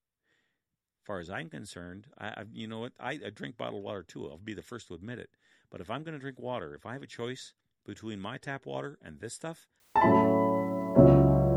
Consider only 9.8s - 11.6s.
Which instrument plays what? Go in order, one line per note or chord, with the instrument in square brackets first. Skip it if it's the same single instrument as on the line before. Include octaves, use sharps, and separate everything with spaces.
[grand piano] A5
A2 F#3 A3 C#4 E4 B5
C#2 C#3 F#3 C#4 E4